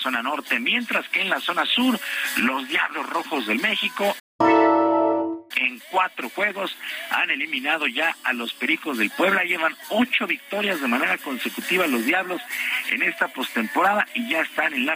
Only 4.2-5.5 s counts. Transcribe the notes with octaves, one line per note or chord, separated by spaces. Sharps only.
F#2 D4 E4 A4 E5 F5 A#5 D6